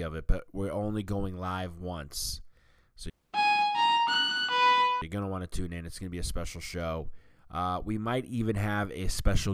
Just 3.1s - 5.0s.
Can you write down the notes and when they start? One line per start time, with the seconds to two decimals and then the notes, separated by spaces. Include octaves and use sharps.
3.35 G#5
3.76 A#5
4.09 F#6
4.51 B4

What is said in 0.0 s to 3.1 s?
of it. But we're only going live once. So